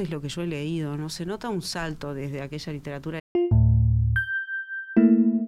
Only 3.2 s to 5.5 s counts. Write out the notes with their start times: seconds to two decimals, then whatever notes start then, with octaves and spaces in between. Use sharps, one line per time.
3.35 F4
3.51 D2 A2
4.16 G6
4.97 A3 A#3 E4